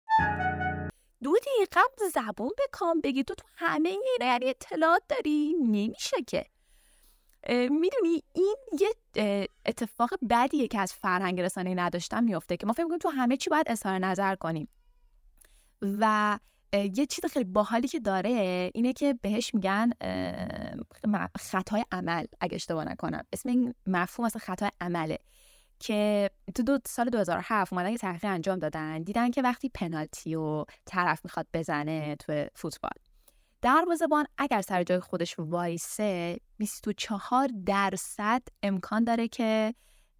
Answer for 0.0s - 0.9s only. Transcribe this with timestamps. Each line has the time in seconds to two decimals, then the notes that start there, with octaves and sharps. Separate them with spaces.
0.10 A5
0.19 F2 D3 G#3 G#5
0.39 F#5
0.60 F#5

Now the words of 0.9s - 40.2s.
دو دقیقه زبون بکام بگی. تو تو همه اینا یعنی اطلاعات داری؟ نمیشه که. می‌دونی این یه اتفاق بدیه که از فرهنگ رسانه نداشتن میفته که ما فکر کنیم تو همه چی باید اظهار نظر کنیم. و یه چیز خیلی باحالی که داره اینه که بهش میگن خطای عمل اگه اشتباه نکنم. اسم این مفهوم اصلا خطای عمله که تو دو سال 2007 اومدن یه تحقیق انجام دادن. دیدن که وقتی پنالتی و طرف می‌خواد بزنه تو فوتبال. دروازه‌بان اگر سر جای خودش وایسه 24 درصد امکان داره که